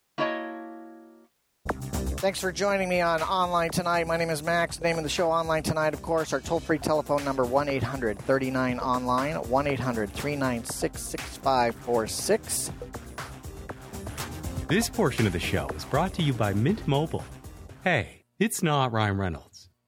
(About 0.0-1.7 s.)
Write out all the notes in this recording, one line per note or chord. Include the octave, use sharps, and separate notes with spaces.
A#3 E4 F#4 C#5 D#5 A5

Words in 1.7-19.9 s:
Thanks for joining me on Online Tonight. My name is Max. The name of the show Online Tonight, of course, our toll free telephone number 1 800 39 Online, 1 800 396 6546. This portion of the show is brought to you by Mint Mobile. Hey, it's not Ryan Reynolds.